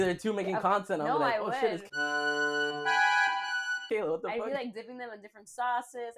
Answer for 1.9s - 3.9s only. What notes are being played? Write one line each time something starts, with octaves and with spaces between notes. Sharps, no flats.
D3 F#6
G5 G#5 B5 F#6
F#6